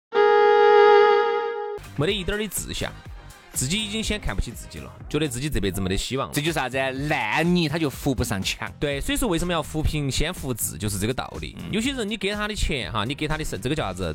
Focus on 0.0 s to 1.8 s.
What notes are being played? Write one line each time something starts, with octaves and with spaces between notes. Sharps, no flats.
G#4 A#4